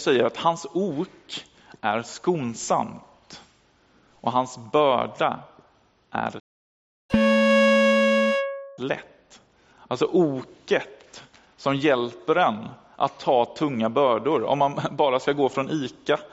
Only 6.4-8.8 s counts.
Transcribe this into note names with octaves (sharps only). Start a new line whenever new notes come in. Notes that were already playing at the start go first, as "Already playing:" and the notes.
A3 C#5